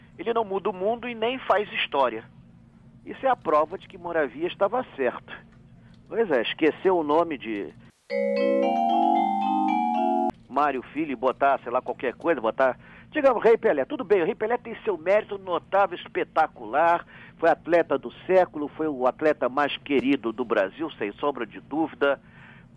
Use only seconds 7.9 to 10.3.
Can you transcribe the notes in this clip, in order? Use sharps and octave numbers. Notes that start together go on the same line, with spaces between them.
G#3 B4 C#5
C4 E4 B4 C#5
A#3 F5 G5
F5 G5
C#4 E4 F#5 G#5
F#5 G#5
G#3 G5 A5
C4 G5 A5
D#4
A#3 F#5 G#5
C#4 F4 E5 F#5